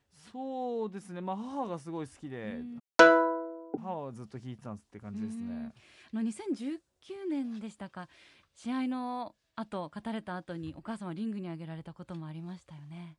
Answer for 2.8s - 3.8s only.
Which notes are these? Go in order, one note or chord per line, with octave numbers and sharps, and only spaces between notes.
E4 B4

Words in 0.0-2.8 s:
そうですね、まあ、母がすごい好きで、うん。